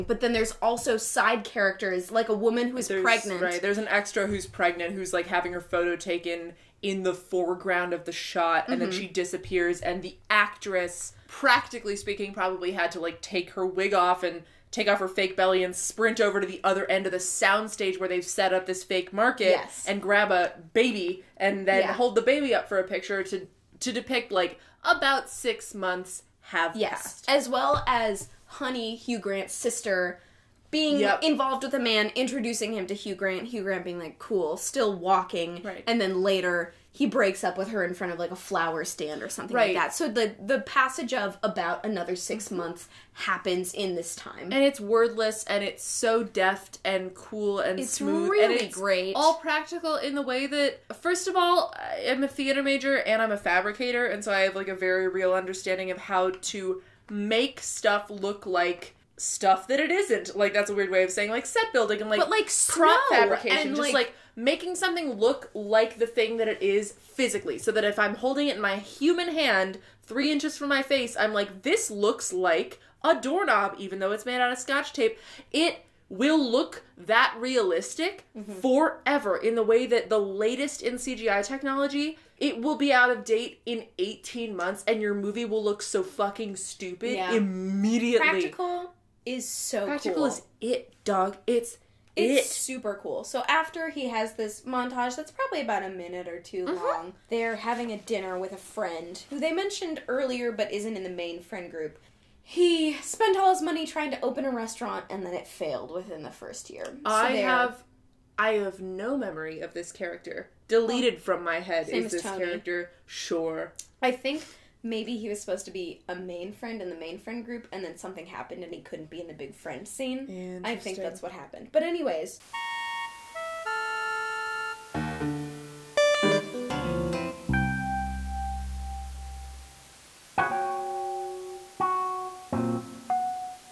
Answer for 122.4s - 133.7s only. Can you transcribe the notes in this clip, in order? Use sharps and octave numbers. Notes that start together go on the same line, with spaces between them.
A#5 C#6
E5
A4 F6
D#2
D3
D5
D#3 G3 G#3
B3
C#2 B2 F3 F#3 D4 F#5 B5
E3 A#3 F4
F2 C4 E4 B4
C2 G5
F#4 G#4 B4 C#5 F5 F#5
F#4 C#5 G5
F#4
A#2 F#3 C4
F#5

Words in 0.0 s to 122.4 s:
but then there's also side characters like a woman who is There's- pregnant. Right. There's an extra who's pregnant who's like having her photo taken in the foreground of the shot and Mm-hmm. then she disappears and the actress practically speaking probably had to like take her wig off and take off her fake belly and sprint over to the other end of the soundstage where they've set up this fake market Yes. and grab a baby and then Yeah. hold the baby up for a picture to to depict like about six months have Yes. passed. As well as Honey, Hugh Grant's sister, being Yep. involved with a man, introducing him to Hugh Grant, Hugh Grant being like, cool, still walking. Right. And then later he breaks up with her in front of like a flower stand or something Right. like that. So the the passage of about another 6 months happens in this time. and it's wordless and it's so deft and cool and It's smooth really and it's great. all practical in the way that first of all i'm a theater major and i'm a fabricator and so i have like a very real understanding of how to make stuff look like stuff that it isn't like that's a weird way of saying like set building and like But, like, prop fabrication and, just like- like making something look like the thing that it is physically. So that if i'm holding it in my human hand three inches from my face i'm like this looks like a doorknob even though it's made out of scotch tape. It will look that realistic mm-hmm. forever in the way that the latest in cgi technology it will be out of date in 18 months and your movie will look so fucking stupid Yeah. immediately. Practical is so practical cool. is it dog? It's It's it super cool. So after he has this montage that's probably about a minute or 2 Mm-hmm. long, they're having a dinner with a friend who they mentioned earlier but isn't in the main friend group. He spent all his money trying to open a restaurant and then it failed within the first year. So I have I have no memory of this character. Deleted from my head is this Tony. character. Sure. I think maybe he was supposed to be a main friend in the main friend group and then something happened and he couldn't be in the big friend scene. I think that's what happened. But anyways,